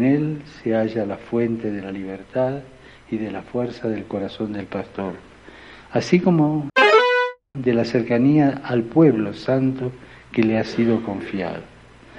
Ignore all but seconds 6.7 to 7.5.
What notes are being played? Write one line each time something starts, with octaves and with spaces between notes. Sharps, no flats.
C5
G#4
D#5
A4
B4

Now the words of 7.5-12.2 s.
de la cercanía al pueblo santo que le ha sido confiado.